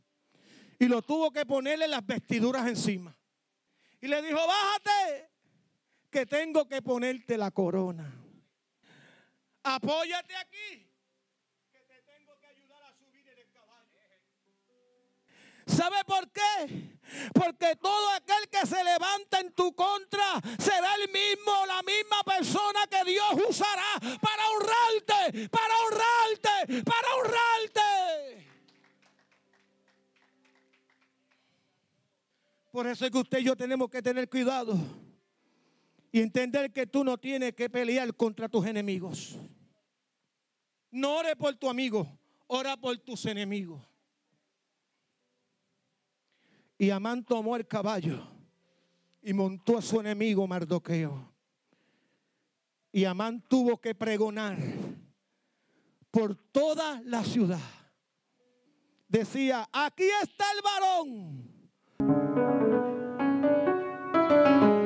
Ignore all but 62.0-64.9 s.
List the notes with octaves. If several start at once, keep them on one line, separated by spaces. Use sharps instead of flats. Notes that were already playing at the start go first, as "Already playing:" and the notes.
Already playing: C#3 G#3
D3
B3
C#4
A3
B3
C#4
D4
F#4
E4
D4
C#4
G#3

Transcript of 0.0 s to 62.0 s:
Y lo tuvo que ponerle las vestiduras encima. Y le dijo, bájate, que tengo que ponerte la corona. Apóyate aquí. Que te tengo que ayudar a subir en el caballo. ¿Sabe por qué? Porque todo aquel que se levanta en tu contra será el mismo, la misma persona que Dios usará para honrarte, para honrarte, para honrarte. Por eso es que usted y yo tenemos que tener cuidado y entender que tú no tienes que pelear contra tus enemigos. No ore por tu amigo, ora por tus enemigos. Y Amán tomó el caballo y montó a su enemigo Mardoqueo. Y Amán tuvo que pregonar por toda la ciudad. Decía, aquí está el varón